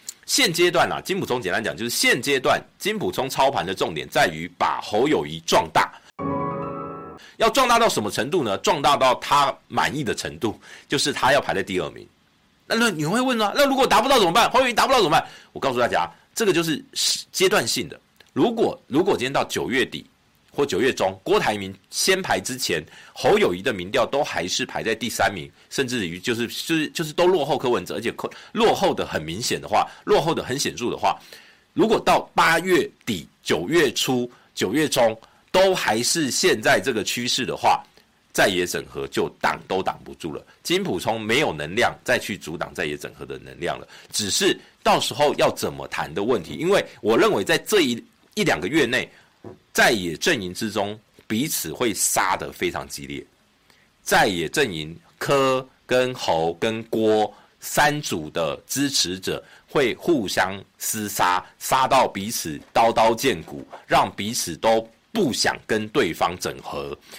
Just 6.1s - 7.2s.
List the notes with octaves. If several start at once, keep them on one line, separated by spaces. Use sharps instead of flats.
E2 C#3 G#3 C#4 C#6
B5
C#6
D#6
E6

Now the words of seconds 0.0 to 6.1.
现阶段啊，金普聪简单讲就是现阶段金普聪操盘的重点在于把侯友谊壮大，